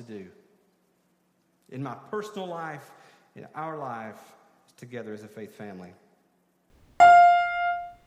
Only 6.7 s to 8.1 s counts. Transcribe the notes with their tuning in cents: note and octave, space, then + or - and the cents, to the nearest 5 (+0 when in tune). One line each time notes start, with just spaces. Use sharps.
F5 +5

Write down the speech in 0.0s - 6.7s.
do in my personal life, in our life together as a faith family.